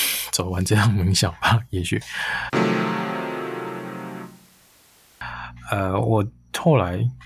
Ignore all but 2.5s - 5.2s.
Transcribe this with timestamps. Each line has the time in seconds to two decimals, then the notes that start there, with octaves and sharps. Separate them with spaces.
2.53 C3 D#3 F3 F#3 A3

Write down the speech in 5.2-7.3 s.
呃，我后来。